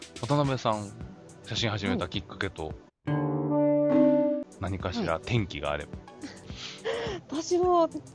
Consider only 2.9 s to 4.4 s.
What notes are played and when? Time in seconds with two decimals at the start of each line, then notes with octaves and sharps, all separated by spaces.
3.07 D#2 D3
3.49 D4
3.90 C4 D#4 D5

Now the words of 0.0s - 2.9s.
渡辺さん、写真始めたきっかけと